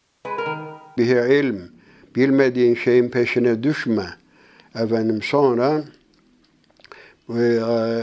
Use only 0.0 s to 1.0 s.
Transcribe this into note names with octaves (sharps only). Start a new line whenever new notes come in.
G#3 B4
A#4
D#3